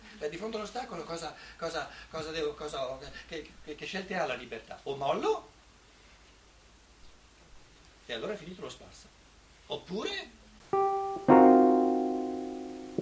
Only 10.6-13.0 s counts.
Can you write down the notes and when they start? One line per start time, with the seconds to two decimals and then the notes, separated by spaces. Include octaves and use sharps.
10.73 G4
11.28 C4 D#4 F4 F#4 A#4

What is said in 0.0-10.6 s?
Beh, di fronte all'ostacolo cosa, cosa, cosa devo, cosa, che, che, che scelte ha la libertà? O mollo e allora è finito lo spasso. Oppure